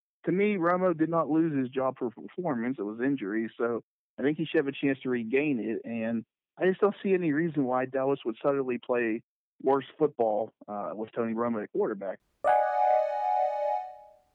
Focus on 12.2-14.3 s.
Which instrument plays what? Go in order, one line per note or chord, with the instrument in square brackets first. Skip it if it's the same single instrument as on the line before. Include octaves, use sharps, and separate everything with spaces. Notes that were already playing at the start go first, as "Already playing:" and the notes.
[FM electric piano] D5 D#5 F#5 G#5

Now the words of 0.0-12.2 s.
to me, Romo did not lose his job for performance; it was injury. So I think he should have a chance to regain it. And I just don't see any reason why Dallas would suddenly play worse football uh, with Tony Romo at quarterback.